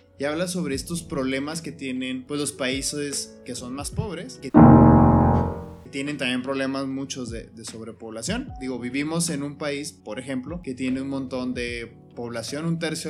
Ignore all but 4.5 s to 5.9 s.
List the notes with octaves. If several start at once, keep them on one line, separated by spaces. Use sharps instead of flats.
F1 D#2 D#4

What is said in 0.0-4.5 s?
Y habla sobre estos problemas que tienen pues, los países que son más pobres, que